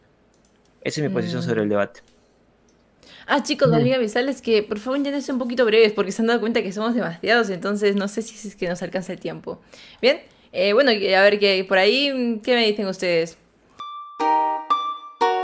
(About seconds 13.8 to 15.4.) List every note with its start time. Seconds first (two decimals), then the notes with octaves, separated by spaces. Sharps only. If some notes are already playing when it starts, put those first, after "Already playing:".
Already playing: D6
14.20 D#4 G4 A#4
14.70 D6
15.21 F#4 A#4 C#5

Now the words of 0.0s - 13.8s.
Esa es mi posición sobre el mm. debate. Ah, chicos, voy a avisarles que por favor intenten un poquito breves porque se han dado cuenta que somos demasiados, entonces no sé si es que nos alcanza el tiempo. Bien, eh, bueno, a ver, que por ahí, ¿qué me dicen ustedes?